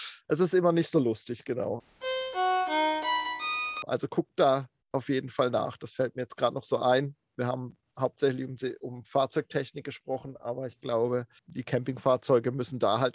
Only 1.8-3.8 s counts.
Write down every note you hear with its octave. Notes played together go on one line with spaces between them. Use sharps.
C5
F#4
D#4
B5
D#6